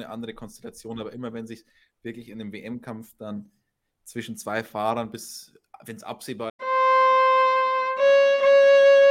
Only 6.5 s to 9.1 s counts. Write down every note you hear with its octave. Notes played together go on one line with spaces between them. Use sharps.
C5
C#5
C#5